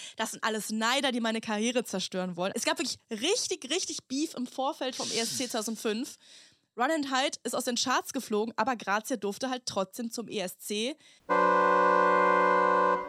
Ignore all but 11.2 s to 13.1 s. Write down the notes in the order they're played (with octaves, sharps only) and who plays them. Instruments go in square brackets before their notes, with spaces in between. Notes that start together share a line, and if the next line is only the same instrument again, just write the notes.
[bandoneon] F#3 D4 B4 C5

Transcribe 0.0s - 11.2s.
Das sind alles Neider, die meine Karriere zerstören wollen. Es gab wirklich richtig, richtig Beef im Vorfeld vom ESC 2005. Run and Hide ist aus den Charts geflogen, aber Grazia durfte halt trotzdem zum ESC,